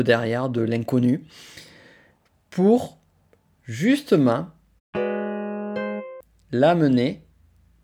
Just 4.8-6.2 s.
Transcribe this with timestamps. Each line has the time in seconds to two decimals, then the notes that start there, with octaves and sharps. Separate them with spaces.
4.95 G#3 F#4 B4 D5
5.76 C5